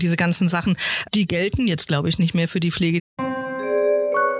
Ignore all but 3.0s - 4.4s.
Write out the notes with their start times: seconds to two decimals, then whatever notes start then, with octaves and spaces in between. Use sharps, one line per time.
3.19 C4
3.59 G#4 D5
4.12 B4 C#5 C#6 F#6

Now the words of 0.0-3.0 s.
diese ganzen Sachen, die gelten jetzt, glaube ich, nicht mehr für die Pflege.